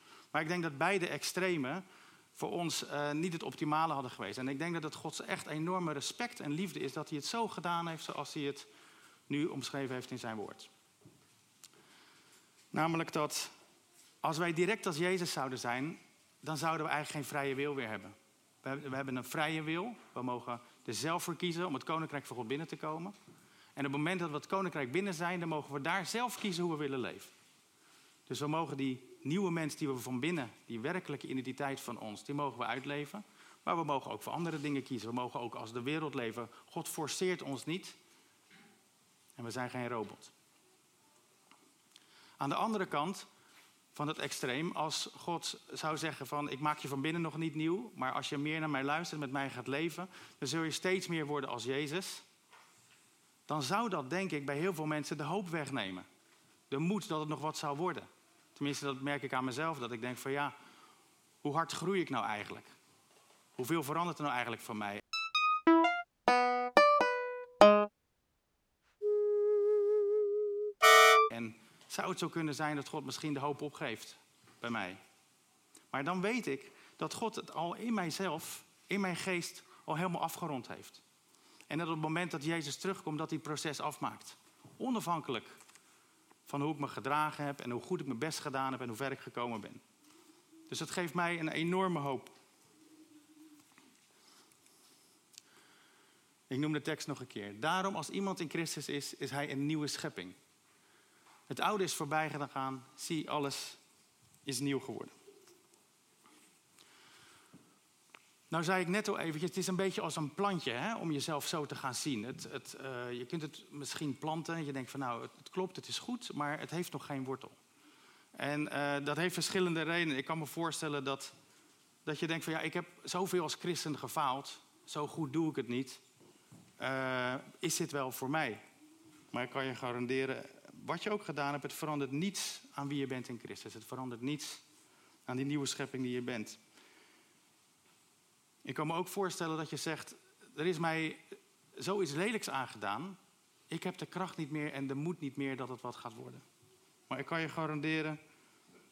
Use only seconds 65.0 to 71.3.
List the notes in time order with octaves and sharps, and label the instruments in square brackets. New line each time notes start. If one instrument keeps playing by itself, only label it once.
[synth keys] E6
D#6
E4
F5
[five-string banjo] B3
D5
B4
G#3
[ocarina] G#4
[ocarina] A4 [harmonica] D#5 E5 F#5 [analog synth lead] D6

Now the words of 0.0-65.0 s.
Maar ik denk dat beide extremen voor ons uh, niet het optimale hadden geweest. En ik denk dat het Gods echt enorme respect en liefde is dat hij het zo gedaan heeft zoals hij het nu omschreven heeft in zijn woord. Namelijk dat als wij direct als Jezus zouden zijn, dan zouden we eigenlijk geen vrije wil meer hebben. We hebben een vrije wil. We mogen er zelf voor kiezen om het koninkrijk van God binnen te komen. En op het moment dat we het koninkrijk binnen zijn, dan mogen we daar zelf kiezen hoe we willen leven. Dus we mogen die nieuwe mens die we van binnen, die werkelijke identiteit van ons, die mogen we uitleven. Maar we mogen ook voor andere dingen kiezen. We mogen ook als de wereld leven. God forceert ons niet. En we zijn geen robot. Aan de andere kant van het extreem, als God zou zeggen van ik maak je van binnen nog niet nieuw, maar als je meer naar mij luistert, met mij gaat leven, dan zul je steeds meer worden als Jezus. Dan zou dat denk ik bij heel veel mensen de hoop wegnemen. De moed dat het nog wat zou worden. Tenminste, dat merk ik aan mezelf, dat ik denk van ja, hoe hard groei ik nou eigenlijk? Hoeveel verandert er nou eigenlijk van mij?